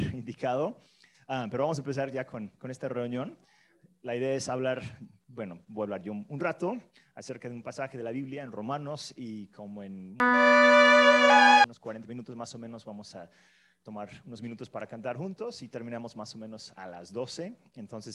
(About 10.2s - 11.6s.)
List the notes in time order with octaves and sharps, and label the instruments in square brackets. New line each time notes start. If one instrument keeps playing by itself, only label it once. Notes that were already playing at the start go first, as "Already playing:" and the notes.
Already playing: [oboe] B3
[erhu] D5
[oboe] B3 [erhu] G#5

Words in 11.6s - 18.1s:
unos 40 minutos más o menos vamos a tomar unos minutos para cantar juntos y terminamos más o menos a las 12. Entonces,